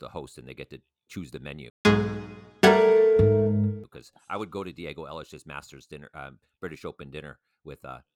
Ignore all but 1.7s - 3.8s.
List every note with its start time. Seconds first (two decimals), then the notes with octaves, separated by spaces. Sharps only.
1.85 B1 G#2 G#3
2.63 G3 A3 A#4 F#5 G#6
3.19 G#2